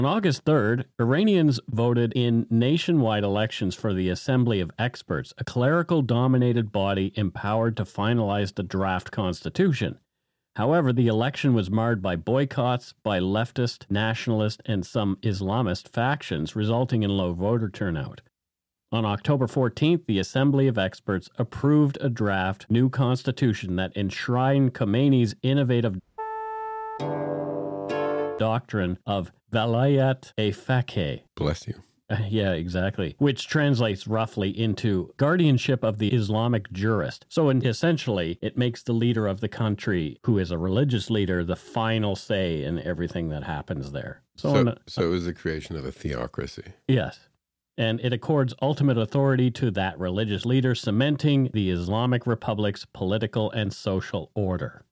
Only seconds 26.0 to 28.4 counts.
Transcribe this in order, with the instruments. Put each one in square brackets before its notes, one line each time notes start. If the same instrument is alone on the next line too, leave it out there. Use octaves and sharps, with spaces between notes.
[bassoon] A4
[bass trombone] E2 [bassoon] G2 [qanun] D3
[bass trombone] D3 [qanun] F4 C#5 [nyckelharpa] A4